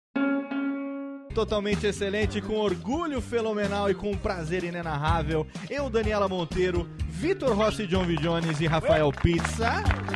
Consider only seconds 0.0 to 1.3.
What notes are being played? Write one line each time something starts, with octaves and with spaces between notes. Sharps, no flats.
C#4
C#4